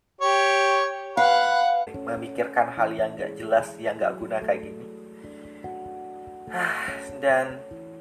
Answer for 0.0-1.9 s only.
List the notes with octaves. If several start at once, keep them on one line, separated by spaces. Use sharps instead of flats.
G4 C#5
B4 F5 F#5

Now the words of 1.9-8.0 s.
memikirkan hal yang gak jelas yang gak guna kayak gini. Dan